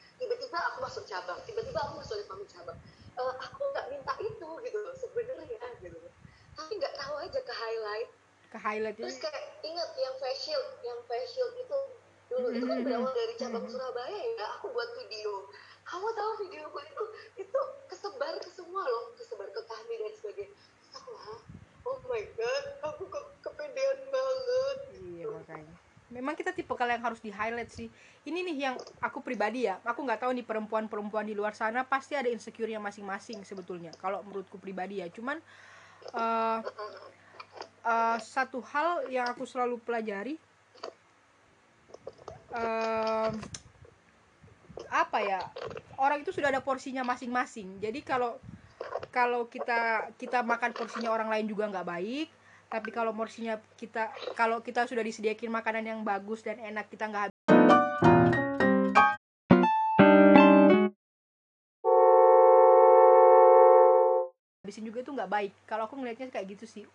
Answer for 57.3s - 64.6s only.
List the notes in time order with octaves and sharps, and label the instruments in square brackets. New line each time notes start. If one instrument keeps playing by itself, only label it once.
[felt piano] F3 A3 B3 D4 D#4
D5 F#5 D6 F#6
A1 E2 B2 F4 A#5
C#4 A#6
G3 C4 A#6
G#5 C#6 D#6 G6 D7
[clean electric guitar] F#3 B3 F4
A5
[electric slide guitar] G3 D4 D#4
[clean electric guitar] C#4 A5 C6
G#3 F#4
[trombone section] F#4 A4 A#4 C5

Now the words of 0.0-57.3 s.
Tiba-tiba aku masuk cabang, tiba-tiba aku masuk di pamit cabang. Eh, aku nggak minta itu gitu sebenarnya gitu. Tapi nggak tahu aja ke highlight. ke highlight Terus kayak ingat yang face shield, yang face shield itu dulu itu kan berawal dari cabang Surabaya ya. Aku buat video. Kamu tahu videoku itu itu kesebar ke semua loh, kesebar ke kami dan sebagainya. Terus aku "Hah? oh my god, aku ke kepedean banget. Iya makanya. Memang kita tipe kalian yang harus di highlight sih. Ini nih yang aku pribadi ya. Aku nggak tahu nih perempuan-perempuan di luar sana pasti ada insecure-nya masing-masing sebetulnya. Kalau menurutku pribadi ya. Cuman eh eh, satu hal yang aku selalu pelajari em, apa ya orang itu sudah ada porsinya masing-masing jadi kalau kalau kita kita makan porsinya orang lain juga nggak baik tapi kalau porsinya kita kalau kita sudah disediakan makanan yang bagus dan enak kita nggak